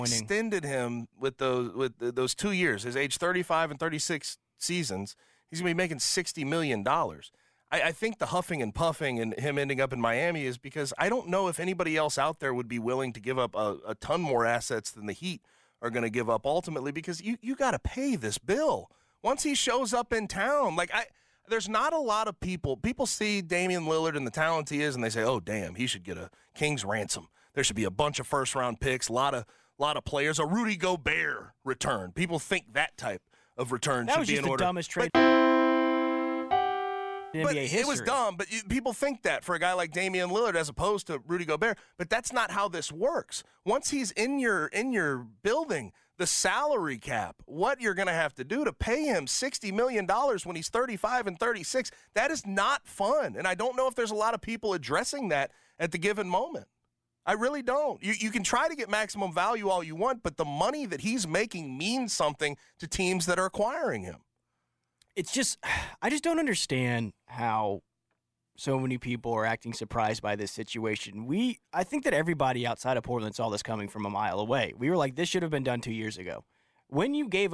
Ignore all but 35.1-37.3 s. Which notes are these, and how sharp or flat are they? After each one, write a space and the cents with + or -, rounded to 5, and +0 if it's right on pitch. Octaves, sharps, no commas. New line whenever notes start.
C4 +0 E4 +0
G4 +0 F#5 +0